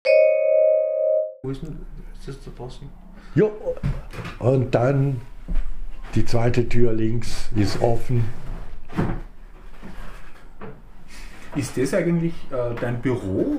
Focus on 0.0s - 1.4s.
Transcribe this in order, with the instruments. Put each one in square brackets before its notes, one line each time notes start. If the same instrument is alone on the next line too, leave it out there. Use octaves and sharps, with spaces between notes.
[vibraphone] C5 C#5 D#5